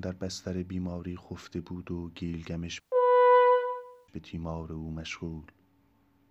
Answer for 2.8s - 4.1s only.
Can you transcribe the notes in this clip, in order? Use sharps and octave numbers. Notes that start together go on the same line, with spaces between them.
B4